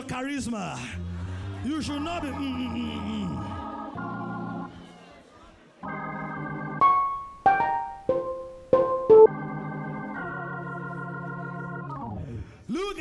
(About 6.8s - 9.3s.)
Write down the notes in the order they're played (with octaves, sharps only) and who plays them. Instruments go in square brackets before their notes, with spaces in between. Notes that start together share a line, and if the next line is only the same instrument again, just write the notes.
[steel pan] C#6
G5
A#5
C5
C5
A4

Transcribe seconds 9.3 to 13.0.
Look